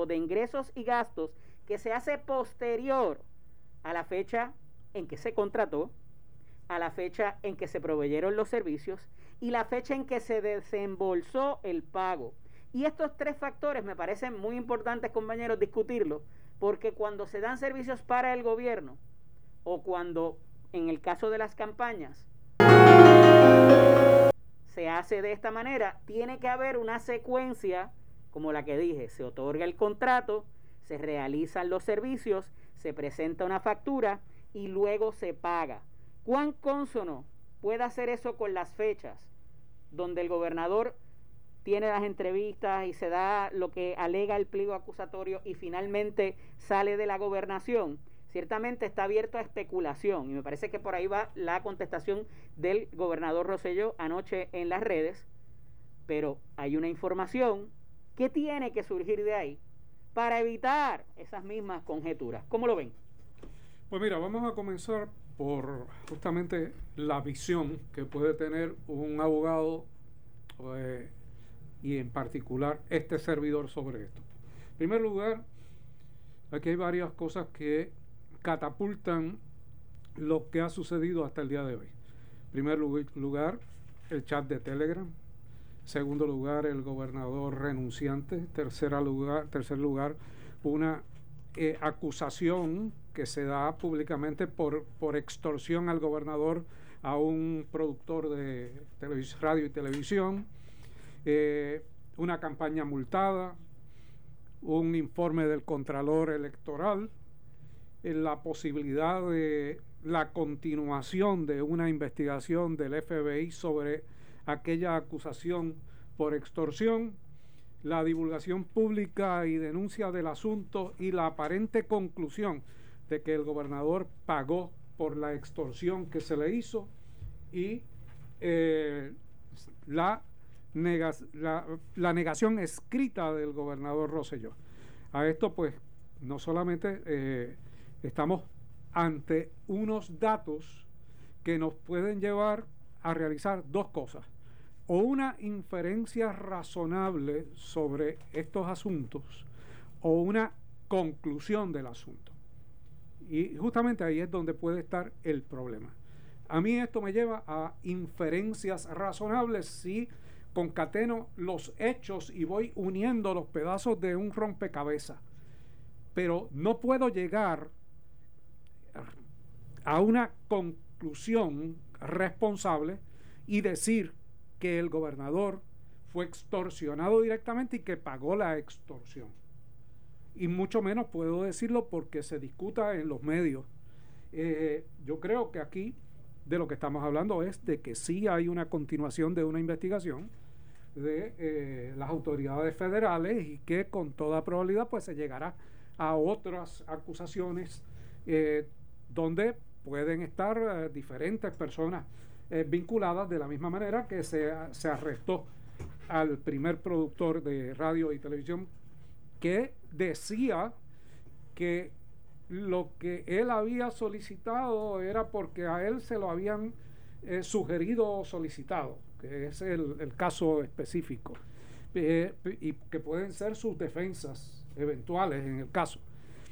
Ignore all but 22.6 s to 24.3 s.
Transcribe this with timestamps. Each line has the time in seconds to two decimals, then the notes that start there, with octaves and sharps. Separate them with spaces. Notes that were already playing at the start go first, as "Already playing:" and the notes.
Already playing: A#2 F3 G#3 G#4 A#4
22.69 F#4
22.86 F4
22.99 F4
23.05 D#4
23.23 D#4
23.42 C4
23.69 C#4
23.96 C#4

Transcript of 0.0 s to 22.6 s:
de ingresos y gastos, que se hace posterior a la fecha en que se contrató, a la fecha en que se proveyeron los servicios y la fecha en que se desembolsó el pago. Y estos tres factores me parecen muy importantes, compañeros, discutirlo, porque cuando se dan servicios para el gobierno o cuando, en el caso de las campañas,